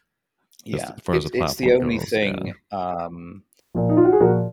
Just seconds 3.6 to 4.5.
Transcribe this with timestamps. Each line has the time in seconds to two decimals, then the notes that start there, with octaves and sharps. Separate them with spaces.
3.75 A#2 F3
3.89 D#4
3.97 F4
4.05 F#4
4.12 G#4
4.20 A#2 F3 F#4 A#4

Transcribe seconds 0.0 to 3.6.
Yeah, as, as it's, it's, the only goes, thing. Yeah. Um,